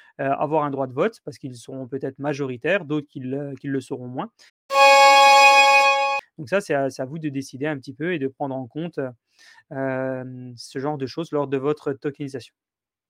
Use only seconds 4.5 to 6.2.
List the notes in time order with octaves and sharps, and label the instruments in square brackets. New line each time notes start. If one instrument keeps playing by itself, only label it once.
[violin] C#5 G#5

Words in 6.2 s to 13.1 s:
Donc ça, c'est à, vous de décider un petit peu et de prendre en compte ce genre de choses lors de votre tokenisation.